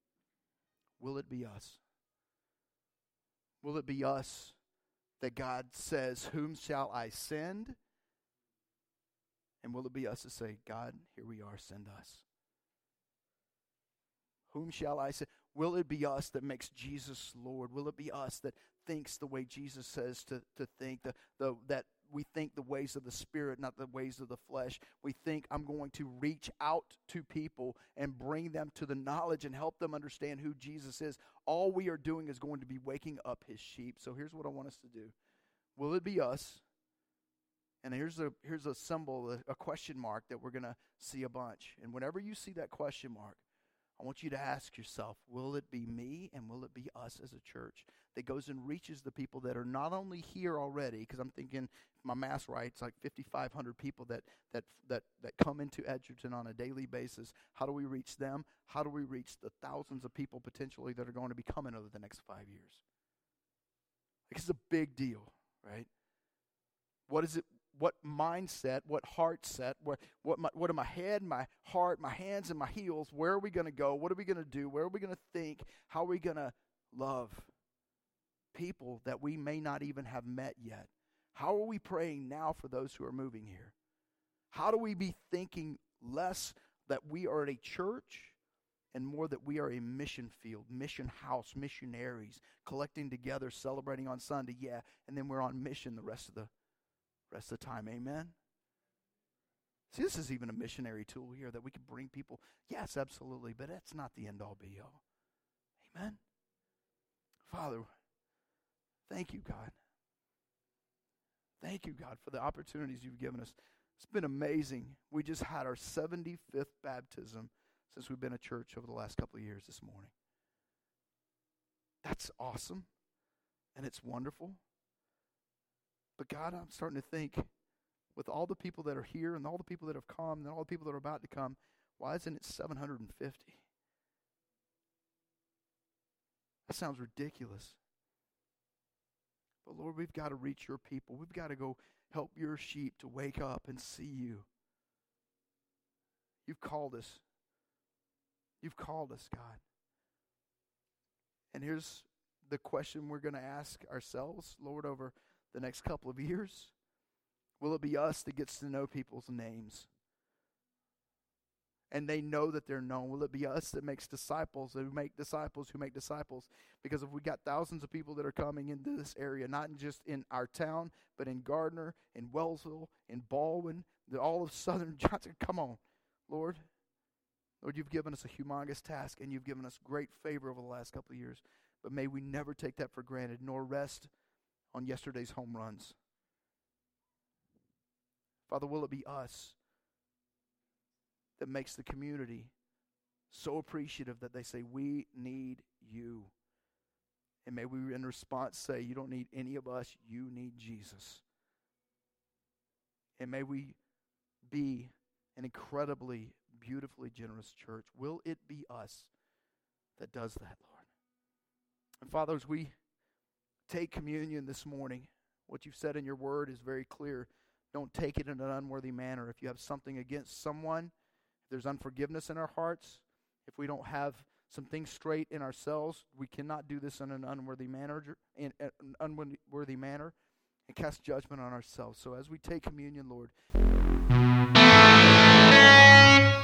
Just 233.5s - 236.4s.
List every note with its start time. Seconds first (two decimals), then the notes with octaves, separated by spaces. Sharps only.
233.54 F1
234.10 B2
234.55 E3 A3 B3
234.72 G#2
235.51 C#4